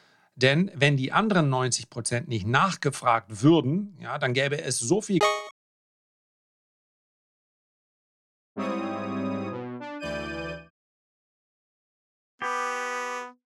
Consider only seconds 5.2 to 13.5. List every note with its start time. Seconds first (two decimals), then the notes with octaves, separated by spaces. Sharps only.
5.21 G#4 D#5 C#6
8.56 G#2 G3 C4 E4 C#5 D#6
9.51 B2
9.80 D4
9.99 D2 E3 D5 G6 D#7
12.42 B3 G4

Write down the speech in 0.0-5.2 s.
Denn wenn die anderen 90 Prozent nicht nachgefragt würden, ja, dann gäbe es so viel